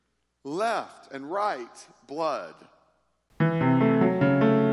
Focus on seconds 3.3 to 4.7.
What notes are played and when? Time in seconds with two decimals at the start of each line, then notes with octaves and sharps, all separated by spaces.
3.40 E3
3.61 C3
3.81 A3
4.01 F#3
4.21 C#3
4.41 A3